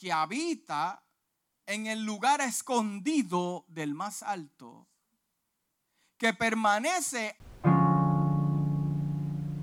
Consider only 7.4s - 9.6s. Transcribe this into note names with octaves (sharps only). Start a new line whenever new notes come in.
D3 F3 G#3 C#4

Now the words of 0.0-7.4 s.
que habita en el lugar escondido del más alto, que permanece